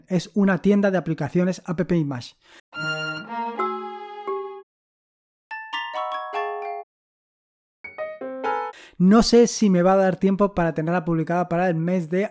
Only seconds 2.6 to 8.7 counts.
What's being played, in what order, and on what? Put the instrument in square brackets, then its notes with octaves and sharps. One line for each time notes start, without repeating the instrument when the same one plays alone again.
[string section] D#3 F6
A3 A#3
[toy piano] F#4 E6 [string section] G#4
[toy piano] G4
[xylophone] A5 A6
A#5 C6 D6 A6 B6 F7
D#5 F#5 B5 C#6 E6
C#6 G#6
G#4 F5 G5 A5 C#6 A6
F5 G5
[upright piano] C#7
D#5
C4
A4 B4 G#5 A#5 F6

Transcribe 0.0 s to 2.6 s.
es una tienda de aplicaciones App Image.